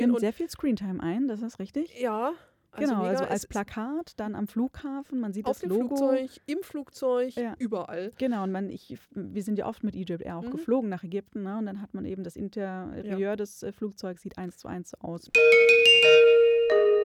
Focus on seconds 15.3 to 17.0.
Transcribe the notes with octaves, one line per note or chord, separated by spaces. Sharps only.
A#4 D#5 D#7
C#7
D#7
F7
A#4 D#5 D#7
G#4 D#5